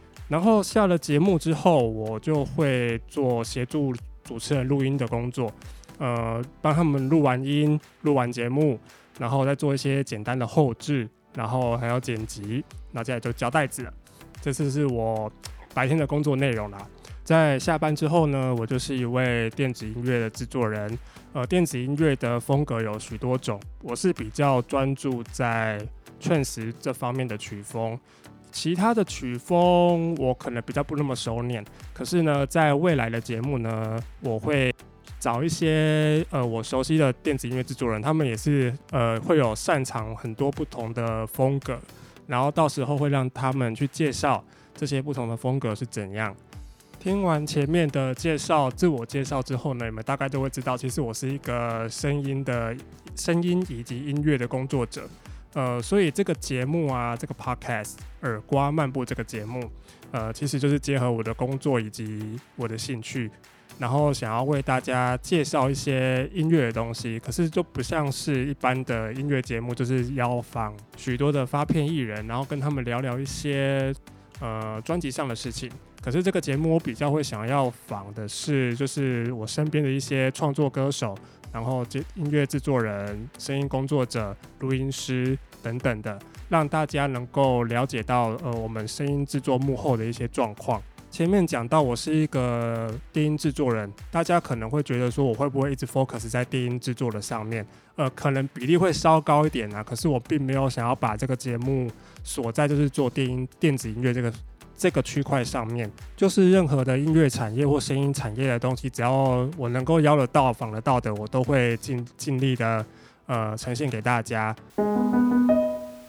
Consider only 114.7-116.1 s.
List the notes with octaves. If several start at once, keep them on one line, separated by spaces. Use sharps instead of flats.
G#3
B3
B3
B3
D#5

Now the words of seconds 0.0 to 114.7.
然后下了节目之后，我就会做协助主持人录音的工作，呃，帮他们录完音、录完节目，然后再做一些简单的后置，然后还要剪辑，那接下来就交袋子了。这次是我白天的工作内容啦。在下班之后呢，我就是一位电子音乐的制作人。呃，电子音乐的风格有许多种，我是比较专注在劝时这方面的曲风。其他的曲风我可能比较不那么熟练，可是呢，在未来的节目呢，我会找一些呃我熟悉的电子音乐制作人，他们也是呃会有擅长很多不同的风格，然后到时候会让他们去介绍这些不同的风格是怎样。听完前面的介绍、自我介绍之后呢，你们大概都会知道，其实我是一个声音的声音以及音乐的工作者。呃，所以这个节目啊，这个 podcast 耳瓜漫步这个节目，呃，其实就是结合我的工作以及我的兴趣，然后想要为大家介绍一些音乐的东西。可是就不像是一般的音乐节目，就是邀访许多的发片艺人，然后跟他们聊聊一些呃专辑上的事情。可是这个节目我比较会想要访的是，就是我身边的一些创作歌手。然后，这音乐制作人、声音工作者、录音师等等的，让大家能够了解到，呃，我们声音制作幕后的一些状况。前面讲到我是一个电音制作人，大家可能会觉得说，我会不会一直 focus 在电音制作的上面？呃，可能比例会稍高一点啊。可是我并没有想要把这个节目所在就是做电音、电子音乐这个。这个区块上面，就是任何的音乐产业或声音产业的东西，只要我能够邀得到、访得到的，我都会尽尽力的呃呈现给大家。